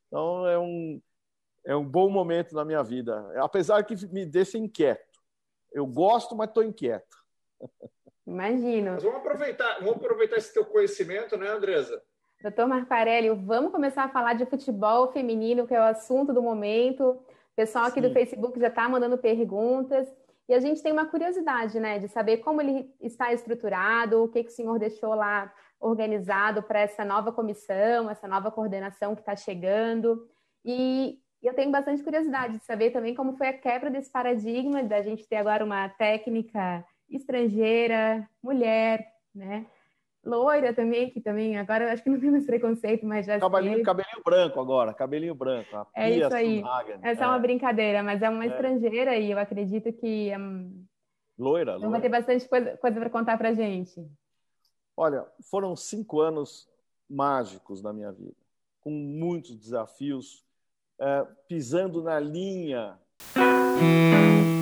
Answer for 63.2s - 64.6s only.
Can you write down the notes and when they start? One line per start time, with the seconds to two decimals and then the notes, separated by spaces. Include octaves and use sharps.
63.36 C4 F#4 B4
63.78 E3
64.12 E2 G#3 D4